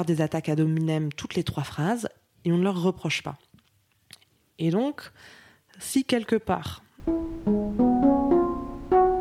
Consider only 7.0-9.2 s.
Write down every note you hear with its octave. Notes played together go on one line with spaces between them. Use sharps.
E4
G#3
B3
C#4
F4
F#4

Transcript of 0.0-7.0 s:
des attaques à dominem toutes les trois phrases, et on ne leur reproche pas. Et donc, si quelque part,